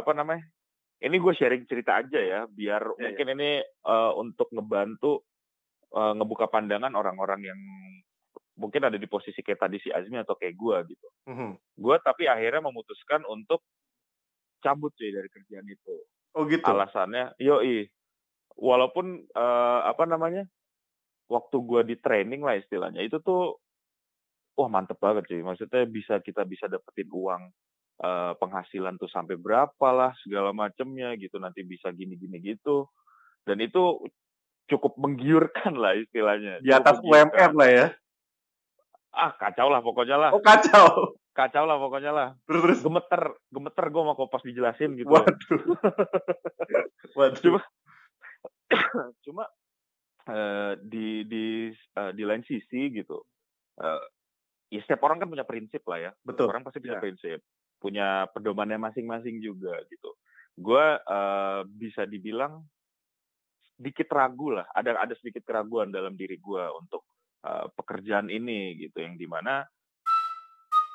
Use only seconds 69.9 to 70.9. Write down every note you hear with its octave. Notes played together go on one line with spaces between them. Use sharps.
E6
D#6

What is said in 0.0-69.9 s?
apa namanya? Ini gue sharing cerita aja ya, biar ya, mungkin ya. ini uh, untuk ngebantu uh, ngebuka pandangan orang-orang yang mungkin ada di posisi kayak tadi si Azmi atau kayak gue gitu. Mm-hmm. Gue tapi akhirnya memutuskan untuk cabut sih dari kerjaan itu. Oh gitu. Alasannya, yoi. Walaupun uh, apa namanya, waktu gue di training lah istilahnya, itu tuh wah mantep banget sih. Maksudnya bisa kita bisa dapetin uang uh, penghasilan tuh sampai berapa lah segala macemnya gitu. Nanti bisa gini-gini gitu. Dan itu cukup menggiurkan lah istilahnya. Di atas UMR lah ya. Ah kacau lah pokoknya lah. Oh kacau. Kacau lah pokoknya lah. Terus, Gemeter, gemeter gue mau pas dijelasin gitu. Waduh. Waduh. Cuma, cuma uh, di di uh, di lain sisi gitu. Uh, ya setiap orang kan punya prinsip lah ya. Betul. Orang pasti punya ya. prinsip, punya pedomannya masing-masing juga gitu. Gue uh, bisa dibilang sedikit ragu lah, ada ada sedikit keraguan dalam diri gue untuk uh, pekerjaan ini gitu, yang di mana